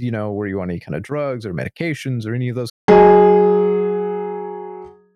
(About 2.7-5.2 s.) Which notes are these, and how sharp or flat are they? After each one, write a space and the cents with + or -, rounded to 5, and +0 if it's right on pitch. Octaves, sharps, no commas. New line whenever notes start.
F#3 +0 G#4 +0 D#5 +0